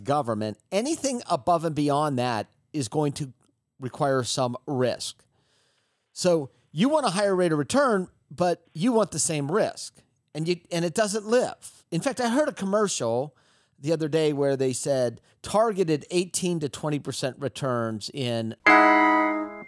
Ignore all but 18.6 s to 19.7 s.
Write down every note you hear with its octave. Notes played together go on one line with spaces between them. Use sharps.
G#3 D#4 E4 F#5 B5 C7